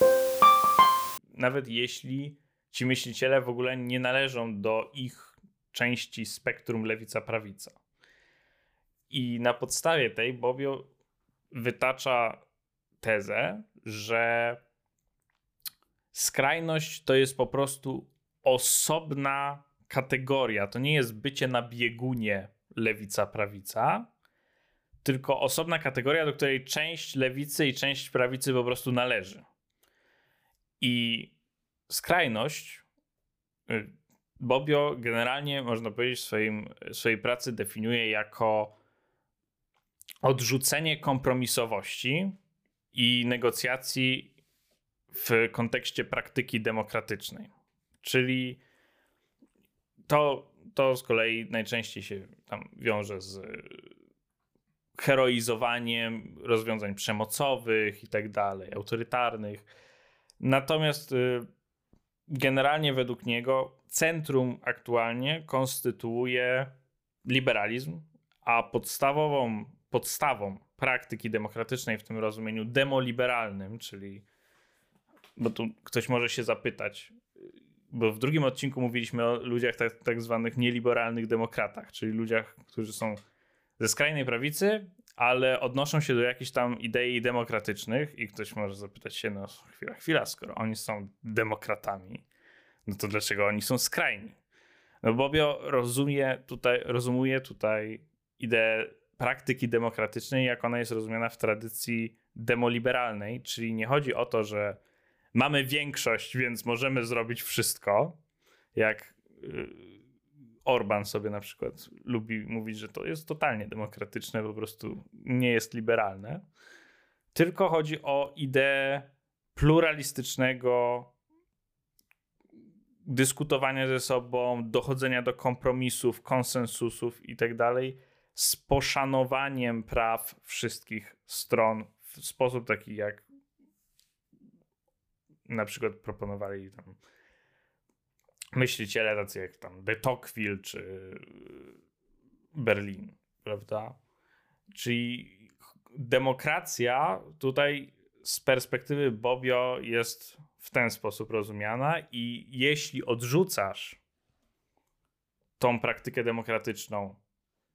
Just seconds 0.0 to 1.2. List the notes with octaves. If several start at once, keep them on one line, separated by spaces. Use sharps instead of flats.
C5
D6
D6
C6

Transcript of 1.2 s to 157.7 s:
nawet jeśli ci myśliciele w ogóle nie należą do ich części spektrum lewica-prawica. I na podstawie tej Bobio wytacza tezę, że skrajność to jest po prostu osobna kategoria. To nie jest bycie na biegunie lewica-prawica, tylko osobna kategoria, do której część lewicy i część prawicy po prostu należy. I skrajność y, Bobio generalnie, można powiedzieć, w swoim, swojej pracy definiuje jako odrzucenie kompromisowości i negocjacji w kontekście praktyki demokratycznej. Czyli to, to z kolei najczęściej się tam wiąże z heroizowaniem rozwiązań przemocowych i tak dalej, autorytarnych. Natomiast y, generalnie według niego centrum aktualnie konstytuuje liberalizm, a podstawową podstawą praktyki demokratycznej w tym rozumieniu demoliberalnym, czyli bo tu ktoś może się zapytać, bo w drugim odcinku mówiliśmy o ludziach tak, tak zwanych nieliberalnych demokratach, czyli ludziach, którzy są ze skrajnej prawicy, ale odnoszą się do jakichś tam idei demokratycznych i ktoś może zapytać się, no chwila, chwila, skoro oni są demokratami, no to dlaczego oni są skrajni? No Bobio rozumie tutaj, rozumuje tutaj ideę praktyki demokratycznej, jak ona jest rozumiana w tradycji demoliberalnej, czyli nie chodzi o to, że mamy większość, więc możemy zrobić wszystko, jak y, Orban sobie na przykład lubi mówić, że to jest totalnie demokratyczne, po prostu nie jest liberalne. Tylko chodzi o ideę pluralistycznego dyskutowania ze sobą, dochodzenia do kompromisów, konsensusów i tak dalej, z poszanowaniem praw wszystkich stron w sposób taki, jak na przykład proponowali tam myśliciele tacy jak tam de Tocqueville czy Berlin, prawda? Czyli demokracja tutaj z perspektywy Bobio jest w ten sposób rozumiana i jeśli odrzucasz tą praktykę demokratyczną